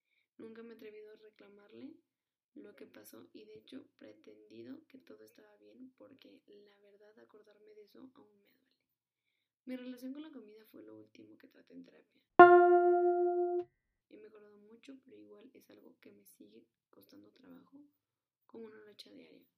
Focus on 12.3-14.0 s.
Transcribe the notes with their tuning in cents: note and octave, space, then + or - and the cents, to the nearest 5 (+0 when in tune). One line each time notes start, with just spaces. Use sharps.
F4 +25 F5 +0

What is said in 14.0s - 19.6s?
He mejorado mucho, pero igual es algo que me sigue costando trabajo como una lucha diaria.